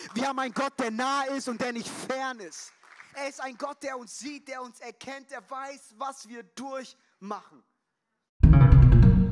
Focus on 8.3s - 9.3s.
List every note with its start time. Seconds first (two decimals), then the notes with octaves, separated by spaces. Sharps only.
8.43 D#3
8.53 C#3
8.61 B2
8.72 C#3
8.82 B2
8.92 A#2
9.02 F#2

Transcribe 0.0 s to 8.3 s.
Wir haben einen Gott, der nah ist und der nicht fern ist. Er ist ein Gott, der uns sieht, der uns erkennt, der weiß, was wir durchmachen.